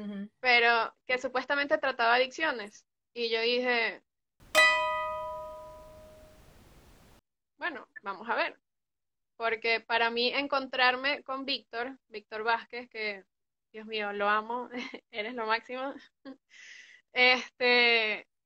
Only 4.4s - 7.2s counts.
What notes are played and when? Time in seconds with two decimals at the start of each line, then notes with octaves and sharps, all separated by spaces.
4.55 D#5 B5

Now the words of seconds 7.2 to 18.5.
bueno, vamos a ver. Porque para mí encontrarme con Víctor, Víctor Vázquez, que, Dios mío, lo amo, eres lo máximo. Este,